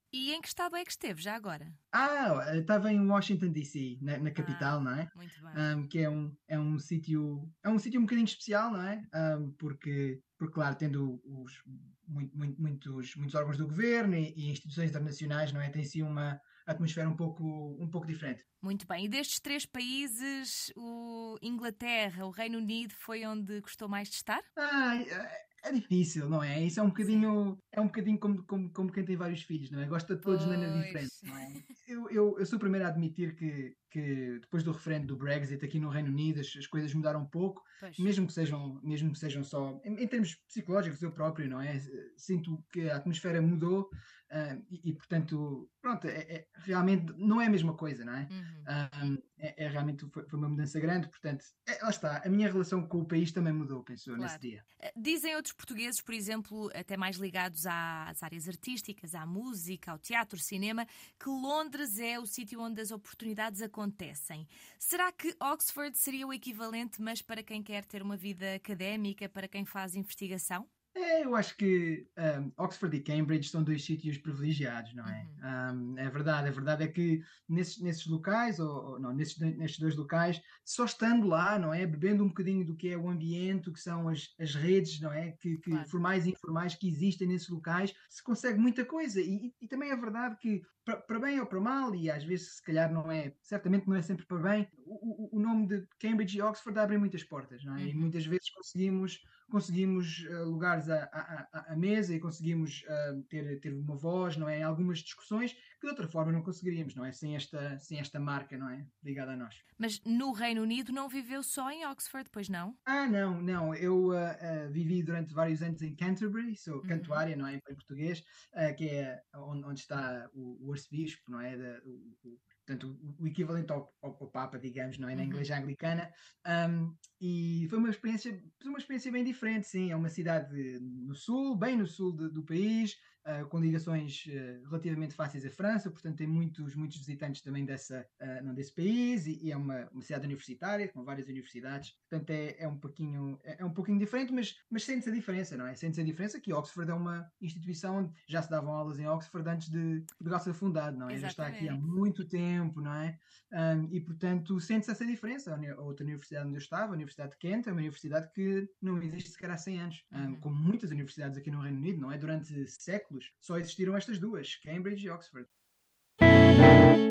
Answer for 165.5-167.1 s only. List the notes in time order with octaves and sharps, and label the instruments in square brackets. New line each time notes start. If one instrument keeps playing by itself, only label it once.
[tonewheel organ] F#2 B2 [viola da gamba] A3 C#4 A4 [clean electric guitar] E4
[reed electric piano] C3 A#4 G5 [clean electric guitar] D4 E4